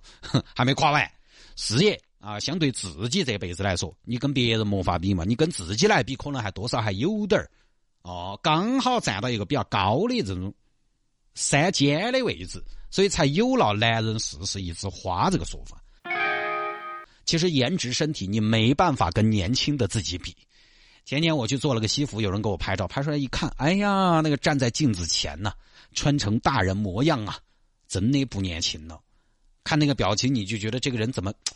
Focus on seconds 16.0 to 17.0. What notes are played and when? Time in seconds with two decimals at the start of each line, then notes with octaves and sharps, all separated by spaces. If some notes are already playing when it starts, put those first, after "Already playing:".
16.06 F4
16.10 F#5
16.15 G#4
16.20 G5
16.24 D#5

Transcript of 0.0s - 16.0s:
还没垮完，事业啊，相对自己这辈子来说，你跟别人没法比嘛，你跟自己来比，可能还多少还有点儿哦，刚好站到一个比较高的这种山尖的位置。所以才有了“男人四十一枝花”这个说法。